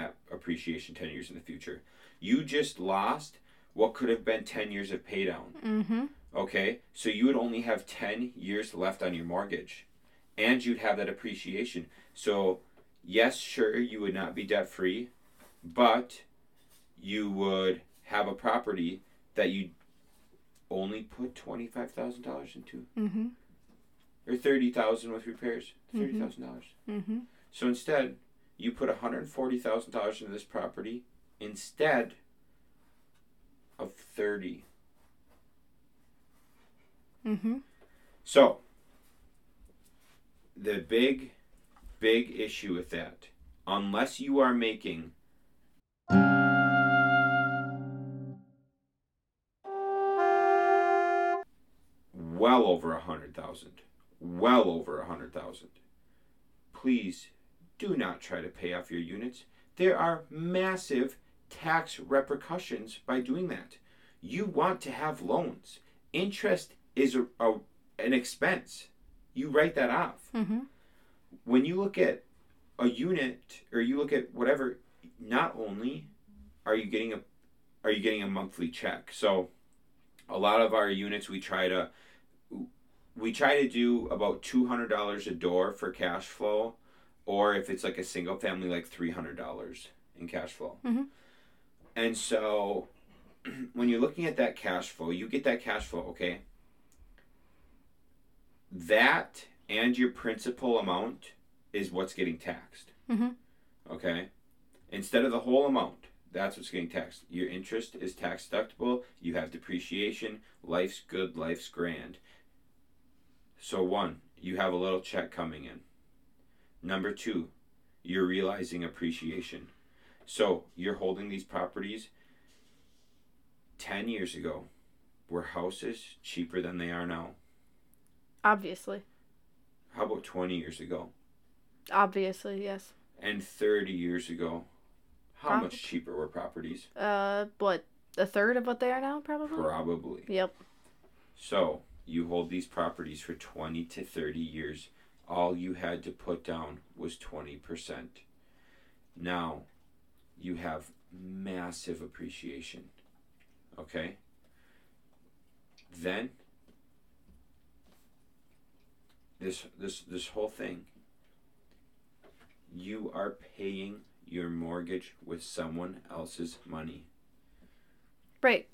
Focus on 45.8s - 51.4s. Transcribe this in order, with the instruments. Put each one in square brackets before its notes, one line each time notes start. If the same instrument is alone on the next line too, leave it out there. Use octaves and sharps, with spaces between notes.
[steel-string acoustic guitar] C3 G3 C#4 [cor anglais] F5
[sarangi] G4
[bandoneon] F4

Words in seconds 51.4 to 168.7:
well over a hundred thousand, well over a hundred thousand, please do not try to pay off your units. There are massive tax repercussions by doing that. You want to have loans. Interest is a, a an expense. You write that off Mm-hmm. when you look at a unit or you look at whatever not only are you getting a are you getting a monthly check so a lot of our units we try to we try to do about $200 a door for cash flow or if it's like a single family like $300 in cash flow Mhm. and so when you're looking at that cash flow you get that cash flow okay that and your principal amount is what's getting taxed. Mm-hmm. Okay? Instead of the whole amount, that's what's getting taxed. Your interest is tax deductible. You have depreciation. Life's good. Life's grand. So, one, you have a little check coming in. Number two, you're realizing appreciation. So you're holding these properties 10 years ago were houses cheaper than they are now. Obviously. How about 20 years ago? Obviously, yes. And 30 years ago? How Prob- much cheaper were properties? Uh, what? A third of what they are now, probably? Probably. Yep. So you hold these properties for 20 to 30 years. All you had to put down was 20%. Now you have massive appreciation. Okay? Then this this this whole thing you are paying your mortgage with someone else's money. Right.